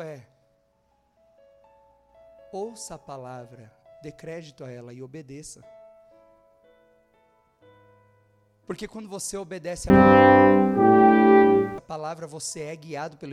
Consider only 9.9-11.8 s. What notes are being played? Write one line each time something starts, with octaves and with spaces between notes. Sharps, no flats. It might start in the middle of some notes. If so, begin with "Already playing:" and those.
Already playing: G2 G3 C4
A2 G3 D4 G4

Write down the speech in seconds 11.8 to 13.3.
a palavra, você é guiado pelo